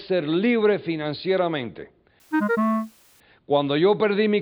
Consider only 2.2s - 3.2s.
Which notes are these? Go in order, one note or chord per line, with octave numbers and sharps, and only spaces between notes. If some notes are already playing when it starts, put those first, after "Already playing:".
D#4
G#3
A#4
A3